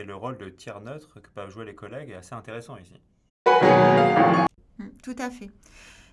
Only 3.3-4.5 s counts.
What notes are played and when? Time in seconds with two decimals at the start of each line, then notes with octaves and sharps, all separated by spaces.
3.46 F#4 B4 F#5 G#5 B5
3.61 D#2 B2 F#3 B3 G#4
3.97 F5
4.16 G#1 A2 F3
4.34 G#5 C#6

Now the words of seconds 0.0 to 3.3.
le rôle de tiers neutre que peuvent jouer les collègues est assez intéressant ici.